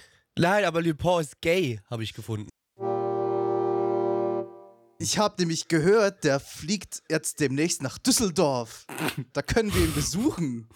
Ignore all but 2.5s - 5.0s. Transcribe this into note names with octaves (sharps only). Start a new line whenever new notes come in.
A#2 G3